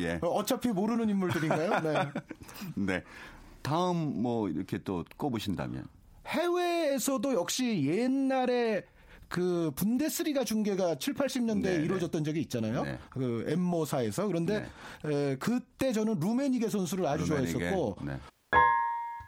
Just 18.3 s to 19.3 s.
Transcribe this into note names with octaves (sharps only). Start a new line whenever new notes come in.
A#5 C6 G#6